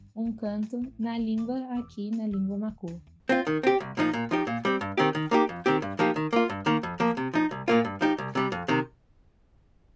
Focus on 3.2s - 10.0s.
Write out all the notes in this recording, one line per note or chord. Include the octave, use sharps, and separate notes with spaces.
C4 F4
D#3
C4 G4
C2
A#2 F3 D#4
A#2
F3 D#4 G4
A#2
G3 C4
G2
D#3 C4 D#4 G4
D#3
A#3 D#4 G4
F2
D#3 C4 G4
G2
F3 A#3 D#4 G4
D#3
A#3 F4
G2
D#3 A#3
F2
F3 A#3
C3
F3 D#4
C2
A#2 A#3 F4
G2
F3 D#4 G4
C2
C3 G3
F2
C3 D#3